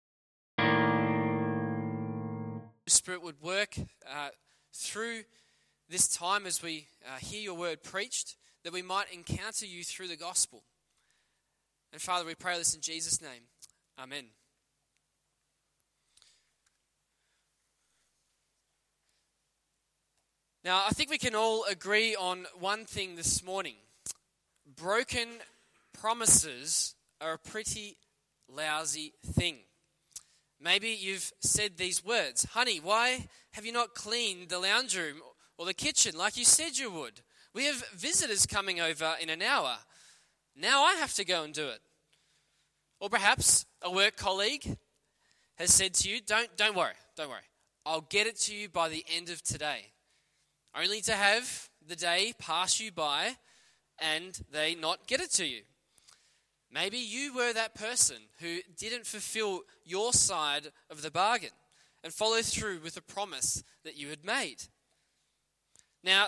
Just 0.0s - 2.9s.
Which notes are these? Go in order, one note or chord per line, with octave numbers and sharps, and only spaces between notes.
A2 D#3 A#3 D4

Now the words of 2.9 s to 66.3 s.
Spirit would work uh, through this time as we uh, hear your word preached, that we might encounter you through the gospel. And Father, we pray this in Jesus' name. Amen. Now, I think we can all agree on one thing this morning broken promises are a pretty lousy thing. Maybe you've said these words Honey, why have you not cleaned the lounge room or the kitchen like you said you would. We have visitors coming over in an hour. Now I have to go and do it. Or perhaps a work colleague has said to you, Don't, don't worry, don't worry. I'll get it to you by the end of today. Only to have the day pass you by and they not get it to you. Maybe you were that person who didn't fulfill your side of the bargain and follow through with the promise that you had made. Now,